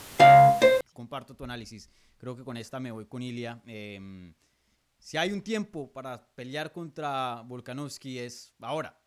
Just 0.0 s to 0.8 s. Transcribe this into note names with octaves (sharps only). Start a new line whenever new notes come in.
C#2 F5
C5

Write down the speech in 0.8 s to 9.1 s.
comparto tu análisis. Creo que con esta me voy con Ilia. Em, si hay un tiempo para pelear contra Volkanovski es ahora,